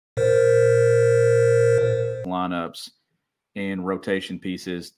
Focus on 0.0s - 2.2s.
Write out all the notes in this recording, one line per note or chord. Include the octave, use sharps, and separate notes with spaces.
A#2 A#4 C5